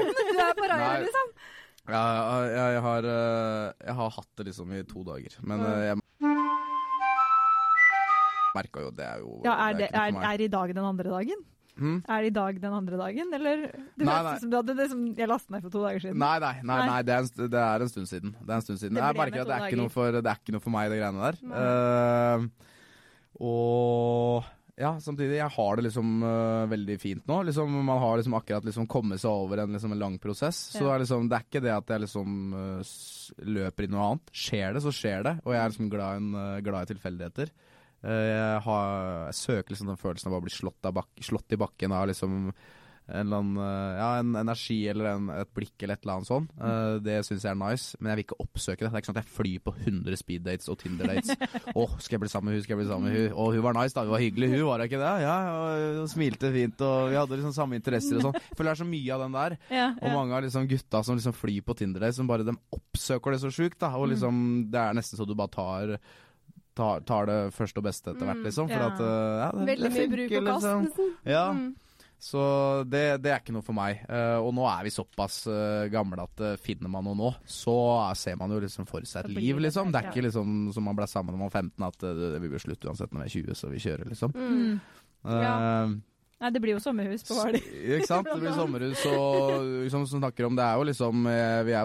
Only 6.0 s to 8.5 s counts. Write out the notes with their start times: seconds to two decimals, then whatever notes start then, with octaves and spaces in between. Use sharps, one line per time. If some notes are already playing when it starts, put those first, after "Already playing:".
6.21 D4
6.37 C6
7.00 G5
7.17 E6
7.76 B6
7.91 G5
8.08 D#6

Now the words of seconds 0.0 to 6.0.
Du er på Raja, liksom. Ja, jeg, jeg, har, eh, jeg har hatt det liksom i to dager, men eh, jeg